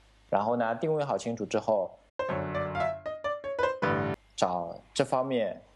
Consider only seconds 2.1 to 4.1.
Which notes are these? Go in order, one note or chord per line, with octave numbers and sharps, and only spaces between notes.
C5
G1 F#2 D3 C#5
D5
F5
E5
D#5
D5
C#5
B4
C5
A1 G2 D3 G3 B4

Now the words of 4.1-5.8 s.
找这方面